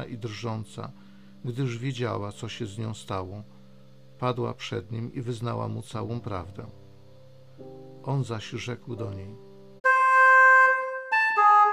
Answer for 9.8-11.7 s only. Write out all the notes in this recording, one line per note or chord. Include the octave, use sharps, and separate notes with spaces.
C5
A5
G#4